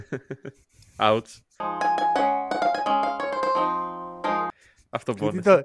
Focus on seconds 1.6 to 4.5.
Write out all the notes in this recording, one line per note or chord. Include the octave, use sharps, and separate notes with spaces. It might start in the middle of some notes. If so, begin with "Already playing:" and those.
Already playing: F3 G#3 D#4
G#5
G#5
G#3 C#4 F#5
F#5
F5
G#5
G#3 C#4
F5
C#5
C5
C5
F3 C4 D#4
F3 G#3 D#4 A#4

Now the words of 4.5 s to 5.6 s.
Αυτό Γιατί πόνεσε.